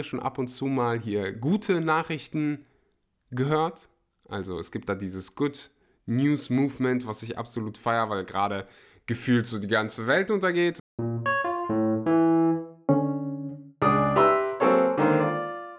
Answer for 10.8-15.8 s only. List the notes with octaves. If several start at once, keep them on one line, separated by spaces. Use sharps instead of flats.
A#2
C#5
F4
A2
E3
D3 C#4
C#2 D4 G#4 D5 D#6
G4 B4 E5 A#5 C6 E6
F#3 A#3 C4 G#4 A4 C#5
D3 D#3 A#3 C5
F4 D5